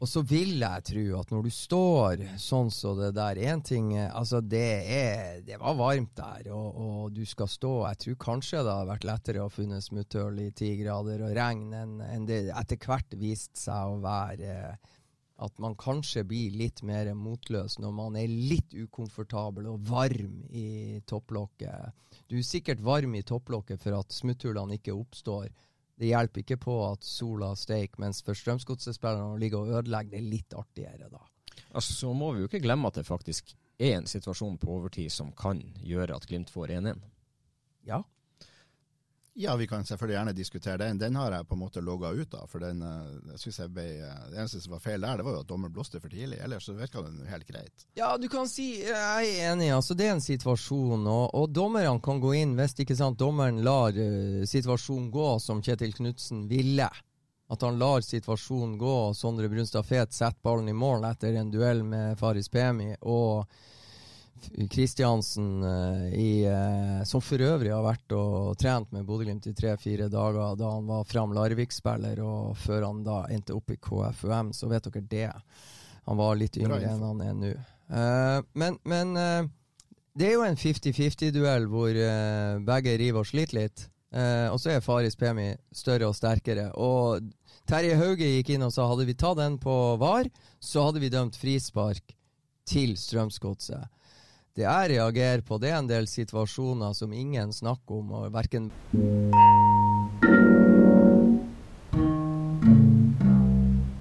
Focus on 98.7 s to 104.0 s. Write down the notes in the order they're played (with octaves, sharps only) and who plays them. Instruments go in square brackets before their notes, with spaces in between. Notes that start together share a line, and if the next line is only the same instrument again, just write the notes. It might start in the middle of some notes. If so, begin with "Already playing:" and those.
[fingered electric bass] G#2
[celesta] A#5
[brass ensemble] A1 G2 F#3 [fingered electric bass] A#3 [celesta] E4 F6 A#6
[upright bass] D#3
A2 C#3
C2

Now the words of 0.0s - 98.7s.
Og så vil jeg tro at når du står sånn som det der Én ting Altså, det er Det var varmt der, og, og du skal stå Jeg tror kanskje det har vært lettere å funne smutthull i ti grader og regn enn det etter hvert viste seg å være eh, at man kanskje blir litt mer motløs når man er litt ukomfortabel og varm i topplokket. Du er sikkert varm i topplokket for at smutthullene ikke oppstår. Det hjelper ikke på at sola steiker, mens for Strømsgodset-spillerne å ligge og ødelegge, det er litt artigere da. Altså, Så må vi jo ikke glemme at det faktisk er en situasjon på overtid som kan gjøre at Glimt får 1-1. Ja. Ja, vi kan selvfølgelig gjerne diskutere den. Den har jeg på en måte logga ut av. For den, eh, jeg synes jeg ble, eh, det eneste som var feil der, det var jo at dommeren blåste for tidlig. Ellers så virka den helt greit. Ja, du kan si Jeg er enig, altså det er en situasjon, og, og dommerne kan gå inn hvis ikke sant, dommeren lar uh, situasjonen gå som Kjetil Knutsen ville. At han lar situasjonen gå, og Sondre Brunstad Fet setter ballen i mål etter en duell med Faris Pemi, og Kristiansen, eh, i, eh, som for øvrig har vært og trent med Bodø-Glimt i tre-fire dager da han var Fram Larvik-spiller, og før han da endte opp i KFUM, så vet dere det. Han var litt yngre enn han er nå. Eh, men men det er jo en 50-50-duell hvor begge river og sliter litt. Og så er Faris Pemi større og sterkere. Og Terje Hauge gikk inn og sa hadde vi tatt den på VAR, så hadde vi dømt frispark til Strømsgodset. Det jeg reagerer på, det er en del situasjoner som ingen snakker om, og verken